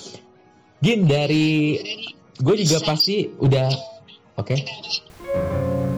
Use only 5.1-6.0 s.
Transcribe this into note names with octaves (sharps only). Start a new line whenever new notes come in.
F4 C#5
F#1 E2
F#2 C3 F4 D5
F#3 A3
C2 A#2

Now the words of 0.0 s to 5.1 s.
Gin dari gue juga pasti udah oke.